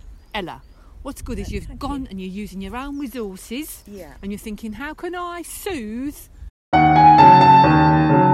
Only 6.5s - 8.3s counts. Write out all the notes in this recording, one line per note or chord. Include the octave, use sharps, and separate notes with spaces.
D#2 F#5
G#5
C#3 F#3 A5
A5
D#2
C#3 F#3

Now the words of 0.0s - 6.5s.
Ella. What's good is you've thank gone and you're using your own resources, Yeah. and you're thinking, how can I soothe